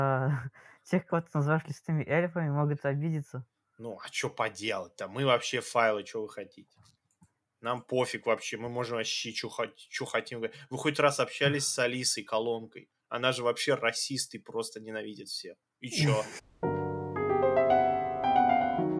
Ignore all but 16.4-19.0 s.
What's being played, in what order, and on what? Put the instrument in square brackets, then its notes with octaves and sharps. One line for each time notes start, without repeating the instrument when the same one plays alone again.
[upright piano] G2 D3 F#3 A#4
G#4
G4
C5
E5
F#5
G5
F#5
F5
F#5
D#3 F#3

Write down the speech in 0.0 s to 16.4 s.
тех, кого ты называешь лесными эльфами, могут обидеться. Ну, а что поделать-то? Мы вообще файлы, что вы хотите? Нам пофиг вообще, мы можем вообще что хотим. Вы хоть раз общались с Алисой Колонкой? Она же вообще расист и просто ненавидит всех. И чё?